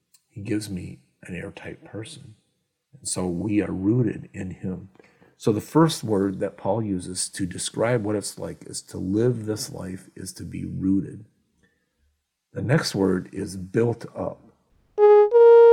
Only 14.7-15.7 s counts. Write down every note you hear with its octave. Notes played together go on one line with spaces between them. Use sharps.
G#4
A#4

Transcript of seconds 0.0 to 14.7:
He gives me an airtight person. So we are rooted in Him. So the first word that Paul uses to describe what it's like is to live this life is to be rooted. The next word is built up.